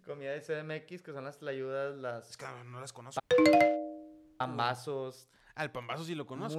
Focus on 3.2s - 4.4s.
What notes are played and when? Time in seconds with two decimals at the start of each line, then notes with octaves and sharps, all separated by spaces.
3.31 B4
3.38 D#4
3.46 D5
3.53 F5
3.61 D5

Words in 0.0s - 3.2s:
Comida de CDMX, que son las tlayudas, es las que no las conozco.